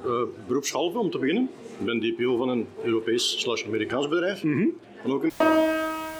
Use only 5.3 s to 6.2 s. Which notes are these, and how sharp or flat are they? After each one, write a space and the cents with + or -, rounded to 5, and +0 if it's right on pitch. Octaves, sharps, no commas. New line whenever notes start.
D#4 +30